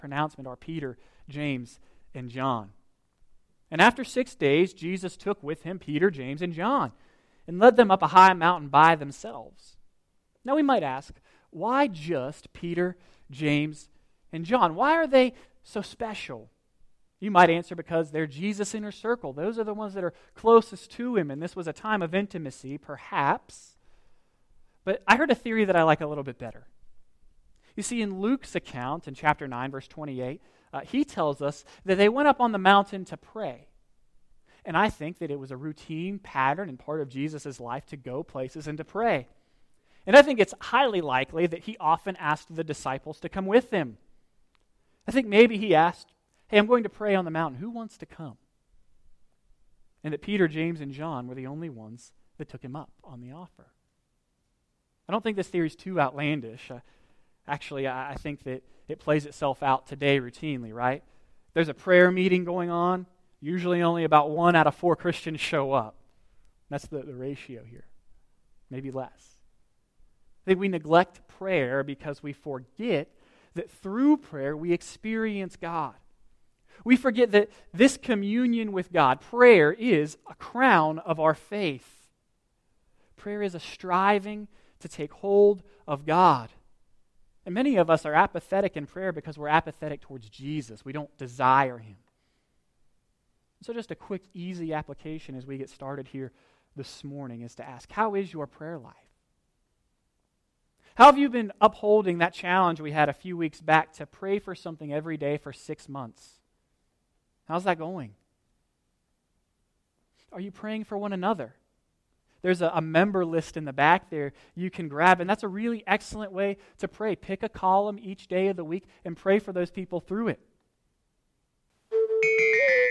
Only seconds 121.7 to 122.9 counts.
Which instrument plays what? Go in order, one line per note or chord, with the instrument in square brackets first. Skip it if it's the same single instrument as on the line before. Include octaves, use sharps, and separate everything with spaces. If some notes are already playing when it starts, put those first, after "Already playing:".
[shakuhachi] A4
A4
[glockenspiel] C#7 D#7
C7 D7
A#6 C7
[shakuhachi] C#5
[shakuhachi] C5 [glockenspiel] A6 B6
[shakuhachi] B4